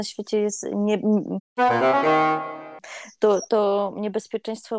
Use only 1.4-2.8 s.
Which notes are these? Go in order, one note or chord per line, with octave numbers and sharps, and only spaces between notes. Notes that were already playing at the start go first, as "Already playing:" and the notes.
B3
A#2
C3
C#4
D#3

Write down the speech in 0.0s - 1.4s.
świecie jest nie,